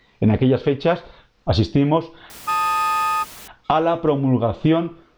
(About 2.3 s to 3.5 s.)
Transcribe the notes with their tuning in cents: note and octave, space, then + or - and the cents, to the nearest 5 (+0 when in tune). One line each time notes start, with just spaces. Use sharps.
A5 +0 D#6 +0